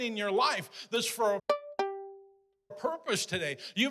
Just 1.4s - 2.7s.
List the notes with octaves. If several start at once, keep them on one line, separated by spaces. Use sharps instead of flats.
D5
G4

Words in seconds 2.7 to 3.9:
purpose today. You've